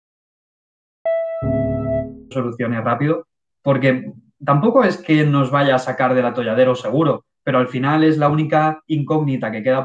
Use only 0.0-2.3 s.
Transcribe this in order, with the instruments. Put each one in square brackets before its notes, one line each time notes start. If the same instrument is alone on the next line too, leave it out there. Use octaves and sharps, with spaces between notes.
[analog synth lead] E5
[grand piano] D1 C#2